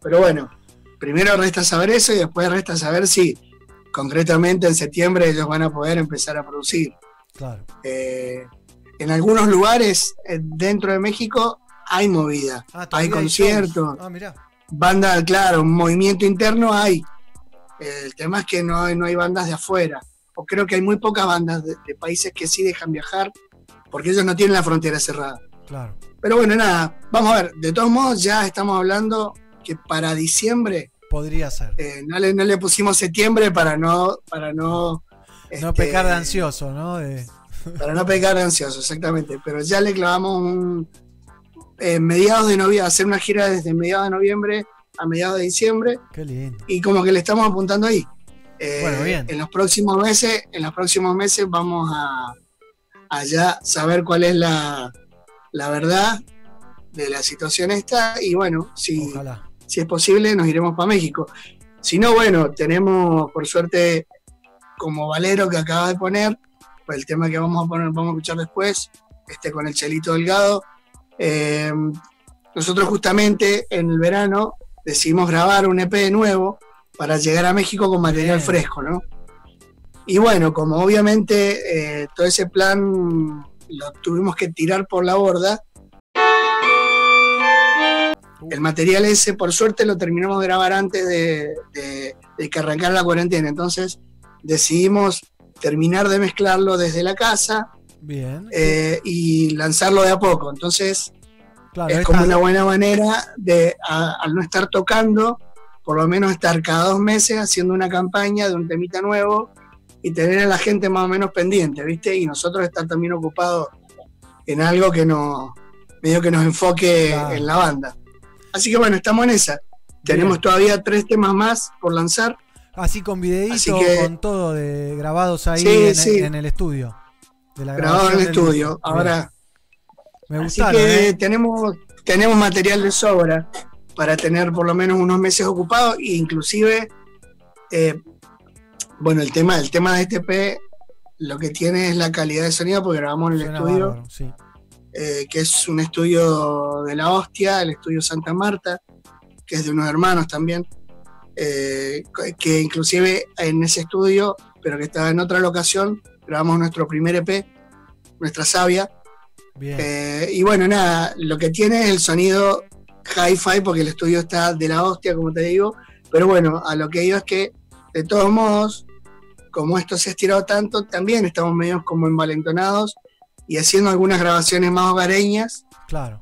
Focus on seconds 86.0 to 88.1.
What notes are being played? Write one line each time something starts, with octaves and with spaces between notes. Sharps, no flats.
F#4 A4
B3 D6
C5 A5
D#4 G5